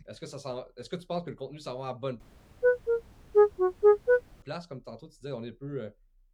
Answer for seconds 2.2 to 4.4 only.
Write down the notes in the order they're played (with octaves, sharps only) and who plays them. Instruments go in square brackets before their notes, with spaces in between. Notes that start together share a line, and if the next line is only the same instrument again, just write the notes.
[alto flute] B4
A#4
G#4
F#4
G#4
B4